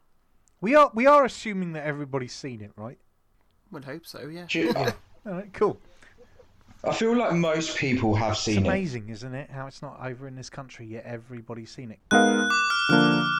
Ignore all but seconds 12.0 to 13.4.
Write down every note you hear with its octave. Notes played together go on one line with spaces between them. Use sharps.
G#3 B3 D#4 A#4 F5 F#6
D6
F6
D3 F3 A#3 D4 F6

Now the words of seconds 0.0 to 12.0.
We are we are assuming that everybody's seen it, right? Would hope so. Yeah. Do you- All right, cool. I feel like most people have It's seen it. amazing, isn't it? How it's not over in this country yet everybody's seen it.